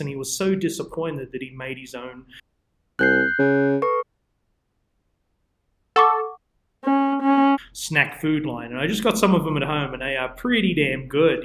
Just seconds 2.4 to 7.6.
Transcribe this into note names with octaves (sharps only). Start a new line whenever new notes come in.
C2 F#6 G6 C7
C#3
A4 B4 C#6
A4 F#5 C#6 D6
C#4
C#4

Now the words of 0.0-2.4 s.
And he was so disappointed that he made his own